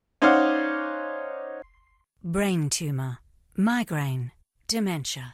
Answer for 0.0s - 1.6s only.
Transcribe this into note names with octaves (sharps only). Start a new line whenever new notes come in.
C#4 D#4 C5 D5 F5 F#5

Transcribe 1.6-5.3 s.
Brain tumor, migraine, dementia.